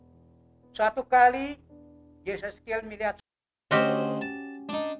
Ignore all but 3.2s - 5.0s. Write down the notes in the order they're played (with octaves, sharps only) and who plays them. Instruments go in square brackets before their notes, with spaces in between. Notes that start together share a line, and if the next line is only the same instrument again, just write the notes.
[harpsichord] D2 C5 D#5 [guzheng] C#4 F#4 G4
[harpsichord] A5
D4 D#4